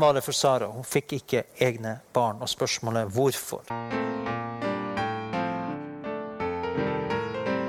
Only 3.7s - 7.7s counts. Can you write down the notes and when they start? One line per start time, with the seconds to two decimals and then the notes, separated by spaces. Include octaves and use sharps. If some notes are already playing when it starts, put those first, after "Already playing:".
Already playing: A#2 A#5
3.91 A3 C4
4.26 A#2
4.62 G3 D4
4.97 A2 G5
5.33 F3 C4
5.68 D3
6.04 A3 D4
6.40 F2 A4
6.63 A#4
6.75 C3 D#3 G3
6.87 A4
7.10 A2 A#4
7.34 C5
7.46 G3 C4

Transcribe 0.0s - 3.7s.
var det for Sara. Hun fikk ikke egne barn. Og spørsmålet hvorfor